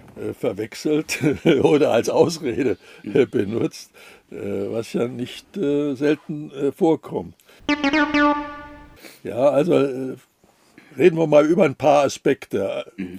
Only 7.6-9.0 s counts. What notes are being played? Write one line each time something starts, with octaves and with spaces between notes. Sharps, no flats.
D4
C#4
D#4
D4
D4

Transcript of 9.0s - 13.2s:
Ja, also reden wir mal über ein paar Aspekte mhm.